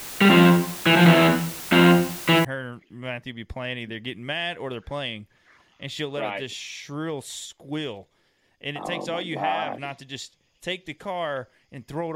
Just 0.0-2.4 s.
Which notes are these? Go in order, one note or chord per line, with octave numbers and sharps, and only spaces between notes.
G3
F2 F3
E3
F3
E2 E3
F2 F3
E3